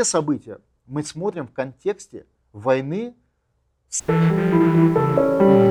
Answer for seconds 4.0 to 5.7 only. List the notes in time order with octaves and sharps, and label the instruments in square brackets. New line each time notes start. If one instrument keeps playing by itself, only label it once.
[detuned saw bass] E3 [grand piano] A4
[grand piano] G3
[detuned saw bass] F3
[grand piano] E4
[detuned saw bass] F3
E3
[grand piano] E4
[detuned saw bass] C#3 [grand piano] A4
[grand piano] C#4
G3
[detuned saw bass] C#3
A#2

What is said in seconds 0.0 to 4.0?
события мы смотрим в контексте войны с